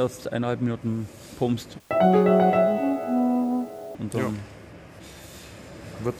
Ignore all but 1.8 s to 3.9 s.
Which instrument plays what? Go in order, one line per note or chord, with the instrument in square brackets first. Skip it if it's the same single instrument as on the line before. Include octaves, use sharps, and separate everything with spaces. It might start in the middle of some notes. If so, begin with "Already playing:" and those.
[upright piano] E5
[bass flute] F#3 [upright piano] F#5
[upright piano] G#4
E5
F#5
[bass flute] F#3 [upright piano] E5
[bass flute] G#3
C#4
B3